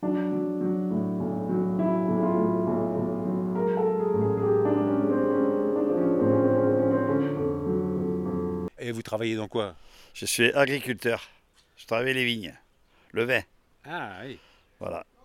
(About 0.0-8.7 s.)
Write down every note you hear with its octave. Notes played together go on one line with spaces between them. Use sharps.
F#3 D4
F#3
F#3
A2
B1
F#3
F#3 E4
B1
E4
F4
A2
B1
B1
F#3
G#3 A#4
A4
G#3
G#4
A1
G#4
G#4
G#3 G4
D4
G#3
C#4
G#3
C4
G#3 C#4
G#3
D4
F3
C#4
A1 C4
C#4
C4
G#3
C#4
C4
F3 C#4
C4
D3 C#4
F2
F#3
F2
F2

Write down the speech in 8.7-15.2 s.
Et vous travaillez dans quoi? Je suis agriculteur. Je travaille les vignes. Le vin. Ah oui. Voilà.